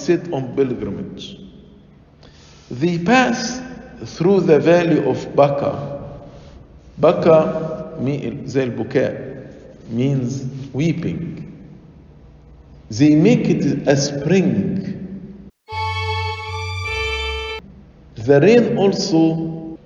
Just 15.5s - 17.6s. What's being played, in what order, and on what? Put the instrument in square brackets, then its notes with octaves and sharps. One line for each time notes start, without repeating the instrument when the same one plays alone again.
[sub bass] F#2 [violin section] A4 C#6
[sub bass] F#2 [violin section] D6
[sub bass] C#2 [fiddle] A4